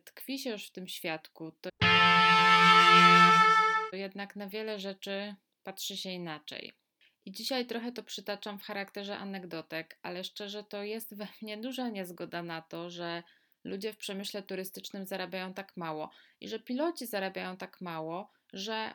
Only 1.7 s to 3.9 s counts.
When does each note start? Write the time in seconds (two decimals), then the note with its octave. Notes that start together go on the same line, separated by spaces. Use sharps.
1.83 F3 F4 A4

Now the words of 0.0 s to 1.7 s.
tkwi się już w tym świadku, to